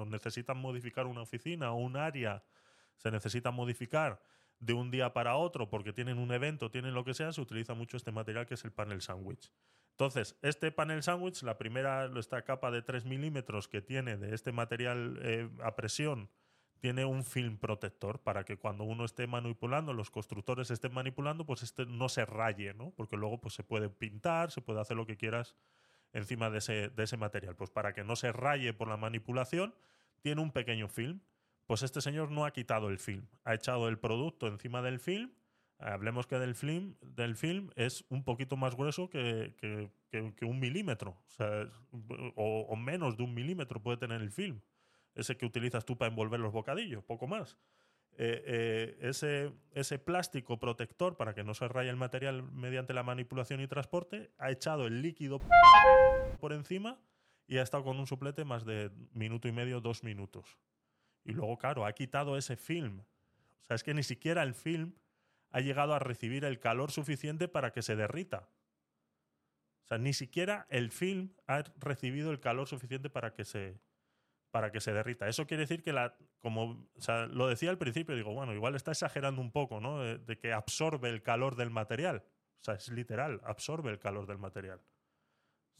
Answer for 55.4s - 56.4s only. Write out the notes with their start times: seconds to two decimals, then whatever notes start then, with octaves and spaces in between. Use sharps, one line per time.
55.52 F5
55.63 C6
55.74 G#5
55.85 C5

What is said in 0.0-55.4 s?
necesitan modificar una oficina o un área, se necesita modificar de un día para otro porque tienen un evento, tienen lo que sea, se utiliza mucho este material que es el panel sándwich. Entonces, este panel sándwich, la primera, esta capa de 3 milímetros que tiene de este material eh, a presión, tiene un film protector para que cuando uno esté manipulando, los constructores estén manipulando, pues este no se raye, ¿no? Porque luego pues, se puede pintar, se puede hacer lo que quieras encima de ese, de ese material. Pues para que no se raye por la manipulación, tiene un pequeño film. Pues este señor no ha quitado el film, ha echado el producto encima del film. Hablemos que del film, del film es un poquito más grueso que, que- que- un milímetro, o menos de un milímetro puede tener el film ese que utilizas tú para envolver los bocadillos, poco más. Eh, eh, ese, ese plástico protector para que no se raye el material mediante la manipulación y transporte ha echado el líquido